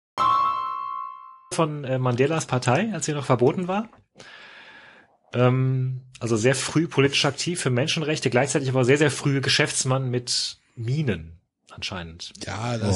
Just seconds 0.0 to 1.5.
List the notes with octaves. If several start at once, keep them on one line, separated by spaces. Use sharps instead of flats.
C6 C#6 E6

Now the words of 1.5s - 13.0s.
von äh, Mandelas Partei, als sie noch verboten war. Ähm, also sehr früh politisch aktiv für Menschenrechte, gleichzeitig aber sehr, sehr früh Geschäftsmann mit Minen anscheinend. Ja, das